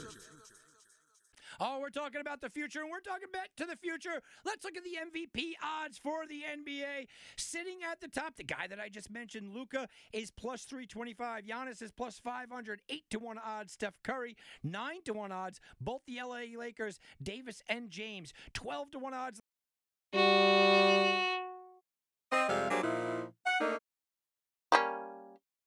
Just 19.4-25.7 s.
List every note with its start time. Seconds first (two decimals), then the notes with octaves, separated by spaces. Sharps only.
20.14 G3 F#4
22.32 C4 D#5
22.49 F2 C3 G3 G#3 F5
22.70 F#3 G3 A#3 D4 G#4 C5
22.82 A#2 F3 D#4 E4
23.46 F#5
23.60 A3 A#3 D4 D#4
24.72 G3 A#3 C#4